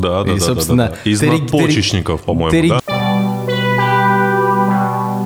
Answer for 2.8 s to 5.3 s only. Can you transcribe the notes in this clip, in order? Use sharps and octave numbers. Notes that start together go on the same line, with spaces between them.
B2 G3 D5
B4
G4
B2 G3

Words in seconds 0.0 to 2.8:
Да, да, И, да, собственно, да, да. Из Терри- надпочечников, по-моему, Терри да?